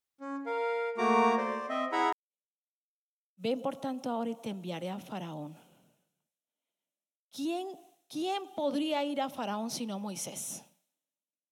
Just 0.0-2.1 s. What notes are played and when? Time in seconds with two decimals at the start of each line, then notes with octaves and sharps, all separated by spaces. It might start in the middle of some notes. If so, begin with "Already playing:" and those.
0.21 C#4
0.46 A#4 F5
0.98 A3 A#3 F#4 A#5 D6
1.37 C5 D5
1.69 C4 D#5 E5
1.92 E4 G#4 E5 F#5 A#5 B5